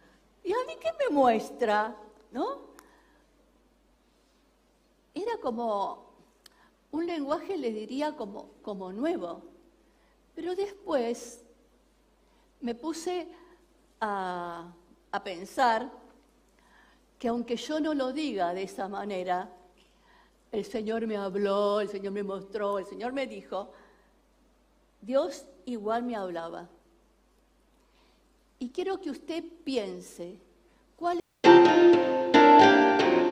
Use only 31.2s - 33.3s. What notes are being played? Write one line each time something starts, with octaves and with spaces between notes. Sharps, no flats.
C#3 F3 E4 G4 A5 A#5
D#4 F4
F2
D4 E4 A#4 C#5
A#3 G4 G5
F2 F#3 D#4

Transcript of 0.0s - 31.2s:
y a mí qué me muestra, ¿no? era como un lenguaje, le diría, como, como nuevo. Pero después me puse a, a pensar que aunque yo no lo diga de esa manera, el Señor me habló, el Señor me mostró, el Señor me dijo, Dios igual me hablaba. Y quiero que usted piense cuál